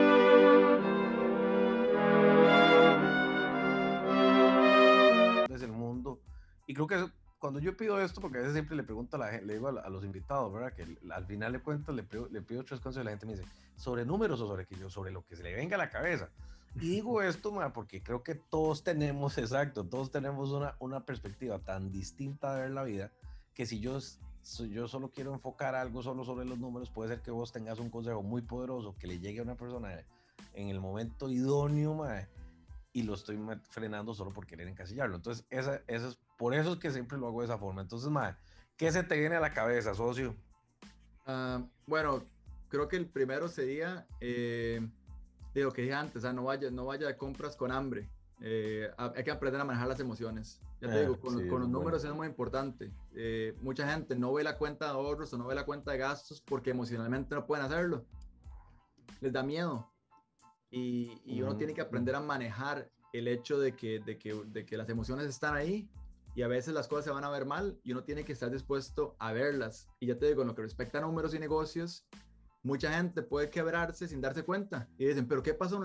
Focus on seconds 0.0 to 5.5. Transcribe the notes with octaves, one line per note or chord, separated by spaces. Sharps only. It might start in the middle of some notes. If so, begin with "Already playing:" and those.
Already playing: G3 B3 D4 B4
E3 G3 A#3 C5
B4
E3 G#3 B3 D4
F5
D#3 G3 C4 F#5
F5
G3 C4 E5
D#5
F#3 A#3